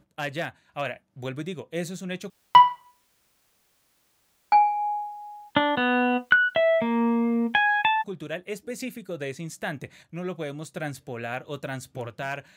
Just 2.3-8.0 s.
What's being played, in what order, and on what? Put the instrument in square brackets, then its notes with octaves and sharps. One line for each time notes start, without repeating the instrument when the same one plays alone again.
[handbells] B5
[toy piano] G#5
[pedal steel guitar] D4
B3
F#6
E5
A#3
G#5
A5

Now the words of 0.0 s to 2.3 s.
allá. Ahora, vuelvo y digo, eso es un hecho